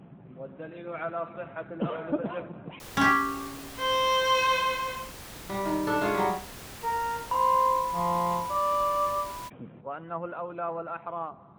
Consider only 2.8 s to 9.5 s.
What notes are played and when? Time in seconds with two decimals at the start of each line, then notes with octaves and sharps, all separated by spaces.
2.97 C#4 G4
3.78 C5
5.49 G3
5.65 D#3
5.87 D4 A4
6.01 G#3 F4 G#4 C#5
6.14 F#3 G3
6.83 A#4
7.31 C5 B5
7.93 F3
8.50 D5